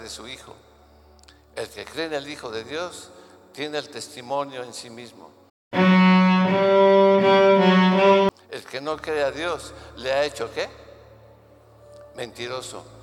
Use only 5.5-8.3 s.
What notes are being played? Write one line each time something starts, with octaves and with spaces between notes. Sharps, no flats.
F#3
G3
G3
F#3
G3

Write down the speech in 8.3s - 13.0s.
El que no cree a Dios le ha hecho qué? Mentiroso,